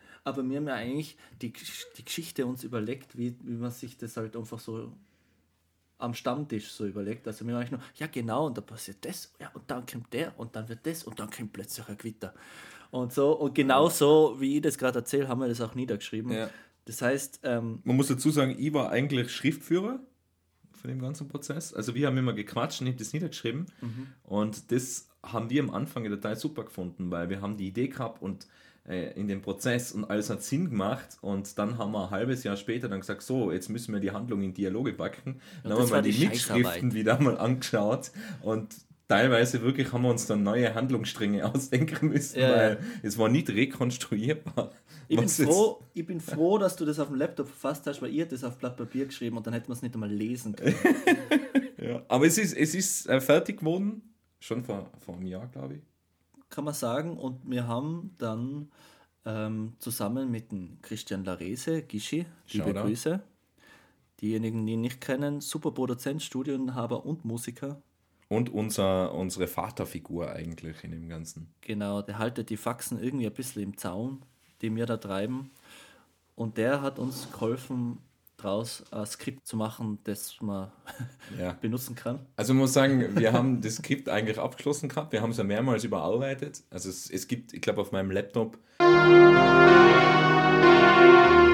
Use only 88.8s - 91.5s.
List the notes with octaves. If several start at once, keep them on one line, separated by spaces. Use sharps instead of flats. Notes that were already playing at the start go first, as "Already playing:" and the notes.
Already playing: D#3 F4
C2
C2
C3 F4
D#3
F#4
C2
D#3 F#4
C2
C2
C3 F4
D#3
C2
D#2 F4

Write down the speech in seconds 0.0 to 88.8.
aber wir haben ja eigentlich die, die Geschichte uns überlegt, wie, wie man sich das halt einfach so am Stammtisch so überlegt. Also wir haben eigentlich nur, ja genau, und da passiert das, ja, und dann kommt der, und dann wird das, und dann kommt plötzlich ein Gewitter. Und so, und genau so, wie ich das gerade erzähle, haben wir das auch niedergeschrieben. Ja. Das heißt, ähm, Man muss dazu sagen, ich war eigentlich Schriftführer von dem ganzen Prozess. Also wir haben immer gequatscht und ich habe das niedergeschrieben. Und das haben wir am Anfang total super gefunden, weil wir haben die Idee gehabt und äh, in dem Prozess und alles hat Sinn gemacht. Und dann haben wir ein halbes Jahr später dann gesagt, so, jetzt müssen wir die Handlung in Dialoge packen. Dann haben wir mal die, die Mitschriften wieder mal angeschaut und Teilweise wirklich haben wir uns dann neue Handlungsstränge ausdenken müssen, Ja, weil ja. es war nicht rekonstruierbar. ich bin, froh, ich bin froh, dass du das auf dem Laptop verfasst hast, weil ihr das auf Blatt Papier geschrieben und dann hätten wir es nicht einmal lesen können. Ja. Aber es ist, es ist äh, fertig geworden, schon vor, vor einem Jahr, glaube ich. kann man sagen. Und wir haben dann ähm, zusammen mit dem Christian Larese, Gischi, liebe. Grüße. Diejenigen, die ihn nicht kennen, super Produzent, Studioinhaber und Musiker. Und unser, unsere Vaterfigur eigentlich in dem Ganzen. Genau, der haltet die Faxen irgendwie ein bisschen im Zaun, die wir da treiben. Und der hat uns geholfen, daraus ein Skript zu machen, das man Ja. benutzen kann. Also man muss sagen, wir haben das Skript eigentlich abgeschlossen gehabt. Wir haben es ja mehrmals überarbeitet. Also es, es gibt, ich glaube, auf meinem Laptop